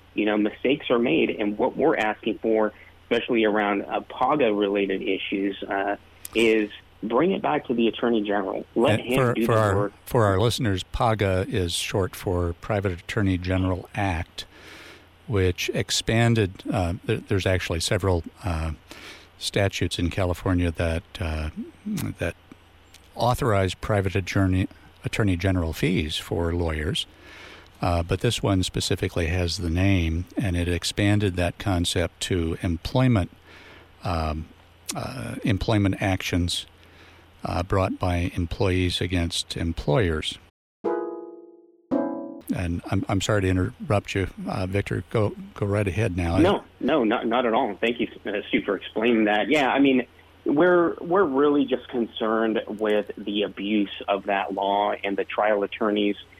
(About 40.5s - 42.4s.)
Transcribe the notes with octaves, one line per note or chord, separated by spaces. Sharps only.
E4 F4 G#4 A#4 B4
B3 C#4 D4 E4 C5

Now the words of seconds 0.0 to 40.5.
You know, mistakes are made, and what we're asking for especially around uh, PAGA related issues, uh, is bring it back to the Attorney General. Let and him for, do for the our, work. For our listeners, PAGA is short for Private Attorney General Act, which expanded. Uh, there's actually several uh, statutes in California that uh, that authorize private attorney attorney general fees for lawyers. Uh, but this one specifically has the name, and it expanded that concept to employment um, uh, employment actions uh, brought by employees against employers.